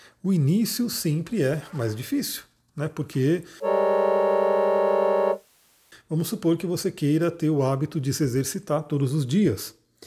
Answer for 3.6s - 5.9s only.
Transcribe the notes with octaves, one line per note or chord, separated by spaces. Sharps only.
G3 G#3 A4 A#4 C#5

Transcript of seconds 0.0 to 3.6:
o início sempre é mais difícil, né? Porque